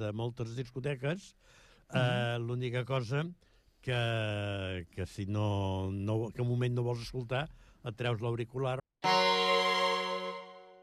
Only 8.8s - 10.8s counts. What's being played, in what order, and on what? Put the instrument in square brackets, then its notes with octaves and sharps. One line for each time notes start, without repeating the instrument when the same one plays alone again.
[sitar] F#3 [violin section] A#4 C#5 C6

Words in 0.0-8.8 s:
de moltes discoteques, eh, l'única cosa que, que si no, no, que un moment no vols escoltar, et treus l'auricular